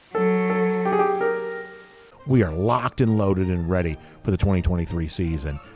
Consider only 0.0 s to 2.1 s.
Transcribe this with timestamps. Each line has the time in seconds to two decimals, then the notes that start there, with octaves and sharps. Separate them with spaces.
0.15 F#3 A4
0.50 A4
0.85 G4
0.92 G#4
0.99 G4
1.21 A#4